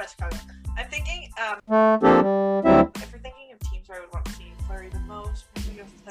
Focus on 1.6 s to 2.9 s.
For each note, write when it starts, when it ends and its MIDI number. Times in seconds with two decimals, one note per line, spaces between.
1.70 1.95 57
2.03 2.20 53
2.03 2.20 58
2.03 2.20 60
2.03 2.20 62
2.03 2.20 67
2.03 2.20 69
2.21 2.59 55
2.65 2.81 38
2.65 2.81 54
2.65 2.81 55
2.65 2.81 60
2.65 2.81 64
2.65 2.81 76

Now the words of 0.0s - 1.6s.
but Chicago. I'm thinking, um,